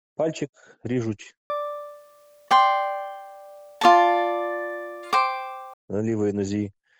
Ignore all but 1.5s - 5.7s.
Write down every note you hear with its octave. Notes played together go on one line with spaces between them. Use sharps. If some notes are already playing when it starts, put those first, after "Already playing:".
Already playing: D5 D6
D5 G5 C6
F4 D5 A5
C5 G5 D6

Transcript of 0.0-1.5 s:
пальчик ріжуть